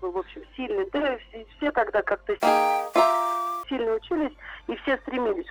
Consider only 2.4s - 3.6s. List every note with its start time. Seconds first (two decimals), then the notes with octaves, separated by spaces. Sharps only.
2.43 A#3 D#4 G#4 G5
2.96 F4 E5 A#5 D6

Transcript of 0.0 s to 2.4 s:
был, в общем, сильный. Да, все, все тогда как-то